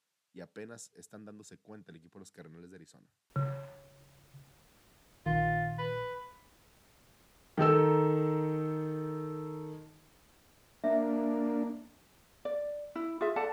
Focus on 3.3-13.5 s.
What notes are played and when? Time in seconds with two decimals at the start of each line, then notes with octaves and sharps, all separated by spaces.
3.36 C#3
5.26 A#1 D#3 F4
5.78 B4
7.57 D#3 D#4 A4 E6
10.84 A#3 D4 E5
12.45 D5
12.95 E4
13.21 F4 G#4 E5
13.36 A4 D5 F#5 A5